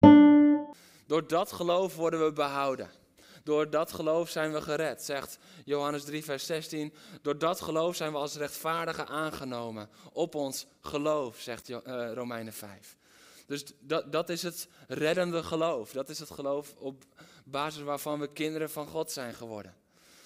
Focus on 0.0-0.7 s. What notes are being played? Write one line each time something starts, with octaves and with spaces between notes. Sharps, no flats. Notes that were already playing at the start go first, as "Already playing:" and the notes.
D4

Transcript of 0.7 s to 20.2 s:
Door dat geloof worden we behouden. Door dat geloof zijn we gered, zegt Johannes 3, vers 16. Door dat geloof zijn we als rechtvaardigen aangenomen. Op ons geloof, zegt uh, Romeinen 5. Dus dat, dat is het reddende geloof. Dat is het geloof op basis waarvan we kinderen van God zijn geworden.